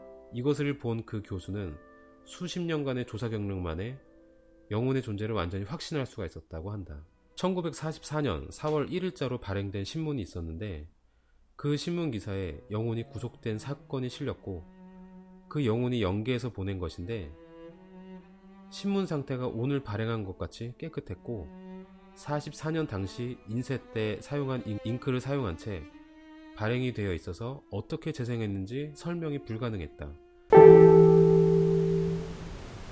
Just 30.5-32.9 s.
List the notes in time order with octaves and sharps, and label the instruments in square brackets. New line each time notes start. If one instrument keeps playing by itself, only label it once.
[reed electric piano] E3 G4 A4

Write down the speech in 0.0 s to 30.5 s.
이것을 본 그 교수는 수십 년간의 조사 경력 만에 영혼의 존재를 완전히 확신할 수가 있었다고 한다. 1944년 4월 1일자로 발행된 신문이 있었는데 그 신문 기사에 영혼이 구속된 사건이 실렸고 그 영혼이 연계해서 보낸 것인데 신문 상태가 오늘 발행한 것 같이 깨끗했고 44년 당시 인쇄 때 사용한 잉크를 사용한 채 발행이 되어 있어서 어떻게 재생했는지 설명이 불가능했다.